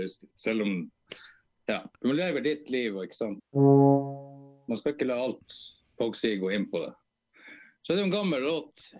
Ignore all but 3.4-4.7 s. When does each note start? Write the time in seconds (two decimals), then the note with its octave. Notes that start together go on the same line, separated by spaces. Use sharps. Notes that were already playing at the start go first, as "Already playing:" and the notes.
3.55 C#3